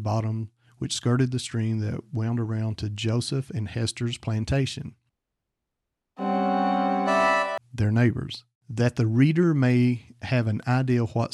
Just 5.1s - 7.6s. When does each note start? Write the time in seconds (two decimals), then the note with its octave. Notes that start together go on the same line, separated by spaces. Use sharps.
6.19 G3 C4 C#4 F#5
7.07 D5 E5 B5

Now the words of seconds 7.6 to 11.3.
their neighbors. That the reader may have an idea what